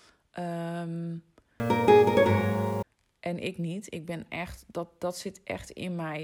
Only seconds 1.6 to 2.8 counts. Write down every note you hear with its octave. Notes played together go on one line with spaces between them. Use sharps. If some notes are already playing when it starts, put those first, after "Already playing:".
Already playing: A#2 A#3
A#4
G#4
A#4
C#5
G#2 F#3 A#3 A#4